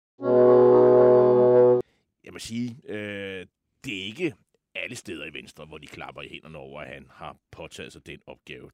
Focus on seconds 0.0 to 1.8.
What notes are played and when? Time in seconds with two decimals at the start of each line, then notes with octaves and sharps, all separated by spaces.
0.21 B2 C#4
0.25 G#3
0.47 C#4
0.72 D#4
0.97 C#4
1.16 B3
1.35 G#3
1.53 B3